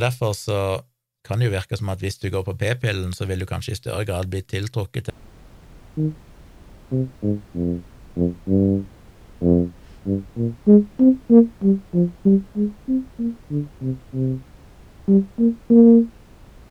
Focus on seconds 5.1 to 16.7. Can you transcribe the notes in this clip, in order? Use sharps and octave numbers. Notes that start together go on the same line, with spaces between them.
D#3
C3
G#2
F2
F2
G2
F2
G2
A#2
G#3
C4
A#3
G3
F3
G3
G#3
C4
A#3
D3
C3
C3
G3
A#3
A#3